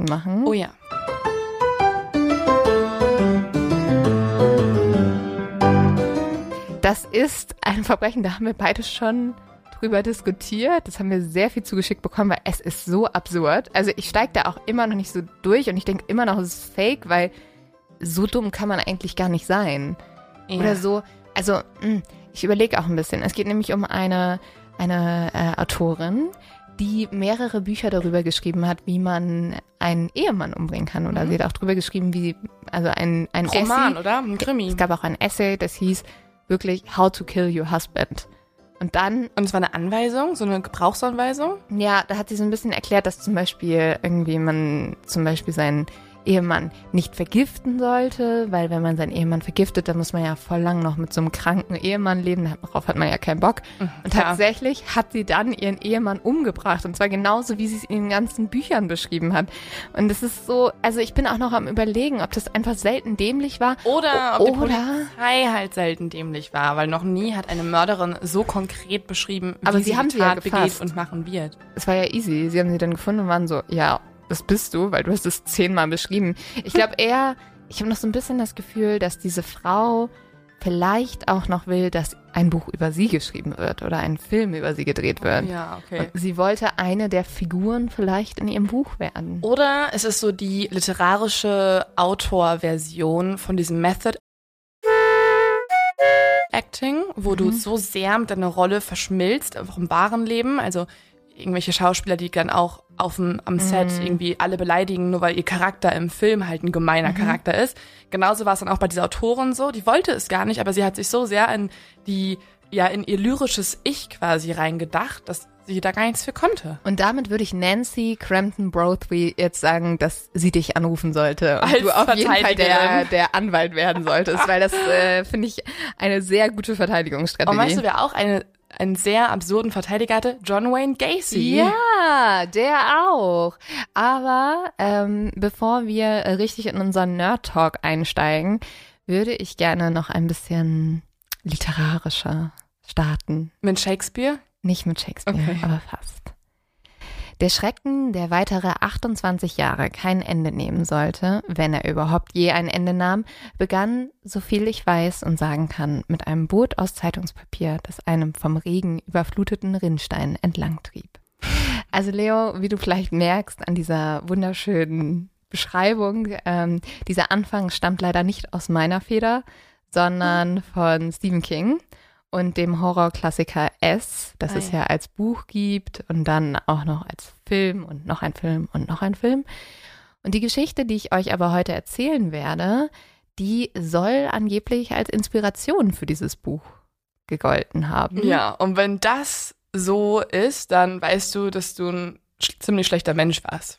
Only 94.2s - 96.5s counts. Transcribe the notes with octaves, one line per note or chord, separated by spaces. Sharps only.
A4 B4
F#5
C#5 F5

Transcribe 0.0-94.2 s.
machen. Oh ja. Das ist ein Verbrechen, da haben wir beide schon drüber diskutiert. Das haben wir sehr viel zugeschickt bekommen, weil es ist so absurd. Also ich steige da auch immer noch nicht so durch und ich denke immer noch, es ist fake, weil so dumm kann man eigentlich gar nicht sein. ja. Oder so. Also, mh, ich überlege auch ein bisschen. Es geht nämlich um eine, eine äh, Autorin, die mehrere Bücher darüber geschrieben hat, wie man einen Ehemann umbringen kann. Oder Mhm. sie hat auch darüber geschrieben, wie, also ein, ein Roman, Essay. oder? Ein Krimi. Es gab auch ein Essay, das hieß wirklich How to Kill Your Husband. Und dann. Und es war eine Anweisung, so eine Gebrauchsanweisung? Ja, da hat sie so ein bisschen erklärt, dass zum Beispiel irgendwie man zum Beispiel seinen Ehemann nicht vergiften sollte, weil wenn man seinen Ehemann vergiftet, dann muss man ja voll lang noch mit so einem kranken Ehemann leben, darauf hat man ja keinen Bock. Mhm, und tatsächlich ja. hat sie dann ihren Ehemann umgebracht und zwar genauso, wie sie es in den ganzen Büchern beschrieben hat. Und es ist so, also ich bin auch noch am überlegen, ob das einfach selten dämlich war. Oder ob die Polizei halt selten dämlich war, weil noch nie hat eine Mörderin so konkret beschrieben, wie Aber sie, sie haben sie ja begeht und machen wird. Es war ja easy. Sie haben sie dann gefunden und waren so, ja, das bist du, weil du hast es zehnmal beschrieben. Ich glaube eher, ich habe noch so ein bisschen das Gefühl, dass diese Frau vielleicht auch noch will, dass ein Buch über sie geschrieben wird oder ein Film über sie gedreht wird. Ja, okay. Und sie wollte eine der Figuren vielleicht in ihrem Buch werden. Oder es ist so die literarische Autorversion von diesem Method